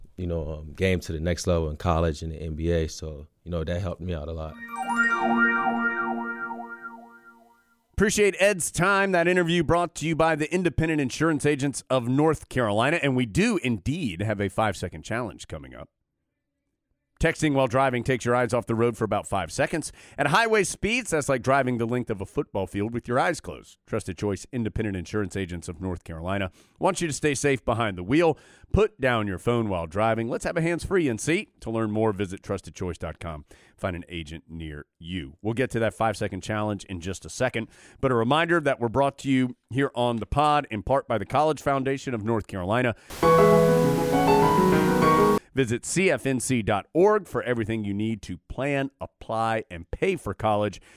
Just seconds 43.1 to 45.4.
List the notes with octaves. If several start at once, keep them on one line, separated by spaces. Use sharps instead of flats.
E3 C#6
G#3 E5
E3
B3
C#3
E3
C#4 F#5
G#3 A5
D#3 B5
F#3
D#3
B3
D#3 C#6
G#3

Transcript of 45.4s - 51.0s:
Visit cfnc.org for everything you need to plan, apply, and pay for college